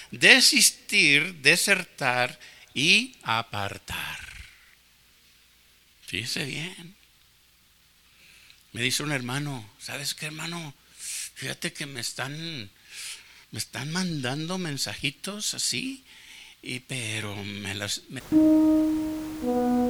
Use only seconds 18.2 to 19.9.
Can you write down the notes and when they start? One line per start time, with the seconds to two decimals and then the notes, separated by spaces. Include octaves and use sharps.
18.32 D#4
19.43 B3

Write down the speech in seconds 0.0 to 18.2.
desistir, desertar y apartar. Fíjese bien. Me dice un hermano, ¿sabes qué hermano? Fíjate que me están me están mandando mensajitos así, y, pero me, las, me